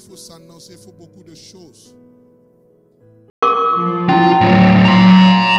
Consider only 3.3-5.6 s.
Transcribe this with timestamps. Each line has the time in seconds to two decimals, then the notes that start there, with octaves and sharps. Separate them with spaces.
3.42 A#4 C#6 D6
3.74 F3
4.09 C#4 E4 F4
4.41 A2 F#3
4.85 F#3 A#5 C6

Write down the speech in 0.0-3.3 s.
faut s'annoncer, il faut beaucoup de choses.